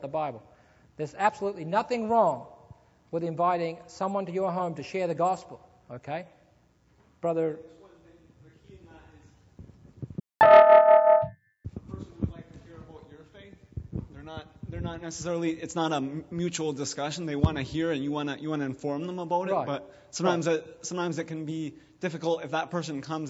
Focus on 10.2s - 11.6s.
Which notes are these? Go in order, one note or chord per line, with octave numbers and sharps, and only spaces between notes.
D#5 E5 A5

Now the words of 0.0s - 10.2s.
the Bible. There's absolutely nothing wrong with inviting someone to your home to share the gospel, okay? Brother